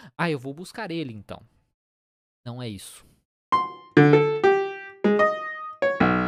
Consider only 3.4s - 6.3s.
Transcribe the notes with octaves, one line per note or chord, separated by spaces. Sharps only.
C6
D3
A4
G4
G#3
D#5
C#5
B1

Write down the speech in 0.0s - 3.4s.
Ah, eu vou buscar ele então. Não é isso.